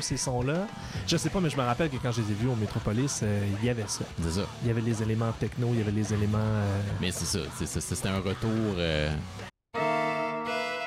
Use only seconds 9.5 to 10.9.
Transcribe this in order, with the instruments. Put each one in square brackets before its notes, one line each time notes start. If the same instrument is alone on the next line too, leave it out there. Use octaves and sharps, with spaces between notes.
[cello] D#3 E5 [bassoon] A#3 [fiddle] A4 F5
[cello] B4 [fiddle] E5 F5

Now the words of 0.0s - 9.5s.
ces sons-là? Je sais pas, mais je me rappelle que quand je les ai vus au Metropolis, euh, il y avait ça. C'est ça. Il y avait les éléments techno, il y avait les éléments euh, Mais c'est ça, c'est ça, c'était un retour euh,